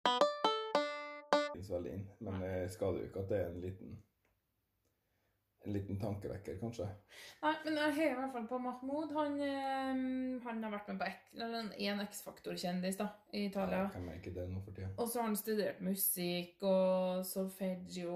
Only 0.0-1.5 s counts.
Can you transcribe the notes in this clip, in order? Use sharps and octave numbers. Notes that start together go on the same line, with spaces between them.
B3
D5
A4
D4
D4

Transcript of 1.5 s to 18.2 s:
det så veldig inn, men det skader jo ikke at det er en liten en liten tankevekker, kanskje. Nei, men jeg heier i hvert fall på Mahmoud. Han, eh, han har vært med på én en X-Faktor-kjendis da, i Italia. Ja, kan merke det nå for tida? Og så har han studert musikk og solfeggio,